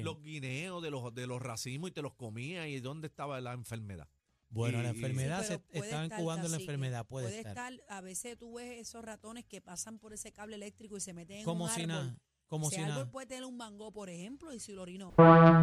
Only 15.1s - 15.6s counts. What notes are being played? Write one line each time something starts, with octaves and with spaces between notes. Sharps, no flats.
E3